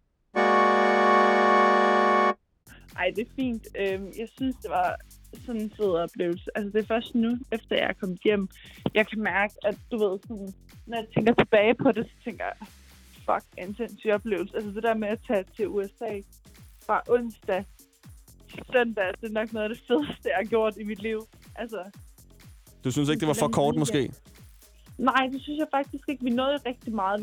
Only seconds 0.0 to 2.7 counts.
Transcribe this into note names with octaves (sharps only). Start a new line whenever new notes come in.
G#3 A#3 F#4 D5 C#6